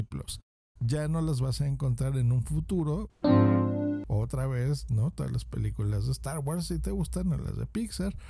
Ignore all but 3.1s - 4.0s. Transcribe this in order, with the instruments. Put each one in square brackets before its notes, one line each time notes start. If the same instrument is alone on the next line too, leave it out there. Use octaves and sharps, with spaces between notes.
[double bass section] G#2 F3 C4 [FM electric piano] D4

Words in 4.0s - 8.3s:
otra vez, ¿no? Todas las películas de Star Wars, si te gustan, o las de Pixar,